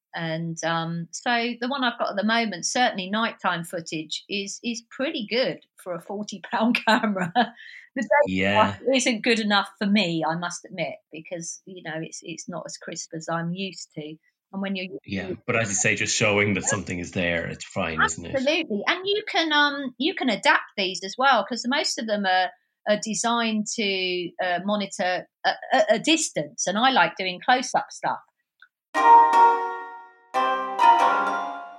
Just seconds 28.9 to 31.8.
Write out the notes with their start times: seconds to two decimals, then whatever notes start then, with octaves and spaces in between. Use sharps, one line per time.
28.94 D#4 F4 G4 A#4
29.33 F#4 A#4
30.34 G3 C4 G4
30.79 F4 D#5 A#5 B5
30.99 F3 G3 G#3 C#4
31.27 F5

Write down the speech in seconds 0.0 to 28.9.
And um, so the one I've got at the moment, certainly nighttime footage, is is pretty good for a forty pound camera. the yeah. isn't good enough for me, I must admit, because you know it's it's not as crisp as I'm used to. And when you're yeah, but as you say, just showing that something is there, it's fine, absolutely. isn't it? Absolutely, and you can um you can adapt these as well because most of them are are designed to uh, monitor a, a, distance, and I like doing close up stuff.